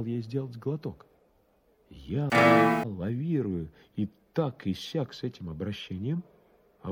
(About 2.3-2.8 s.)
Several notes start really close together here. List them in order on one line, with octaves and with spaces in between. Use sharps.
A#2 E3 A#3 A3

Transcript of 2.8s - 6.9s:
лавирую и так и сяк с этим обращением, а